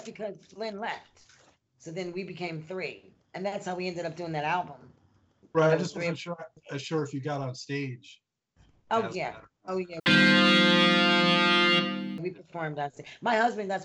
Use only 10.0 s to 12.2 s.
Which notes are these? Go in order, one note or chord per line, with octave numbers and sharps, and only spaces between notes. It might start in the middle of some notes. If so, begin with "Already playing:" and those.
D#3 F3 G3 B3 D#4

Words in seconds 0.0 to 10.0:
because Lynn left. So then we became three. And that's how we ended up doing that album. Right. I just wasn't sure, uh, sure if you got on stage. Oh yeah. Oh yeah.